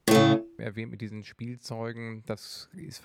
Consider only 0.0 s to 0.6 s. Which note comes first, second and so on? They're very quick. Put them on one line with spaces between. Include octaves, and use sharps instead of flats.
A2 A3 C#3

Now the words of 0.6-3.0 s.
erwähnt mit diesen Spielzeugen. Das ist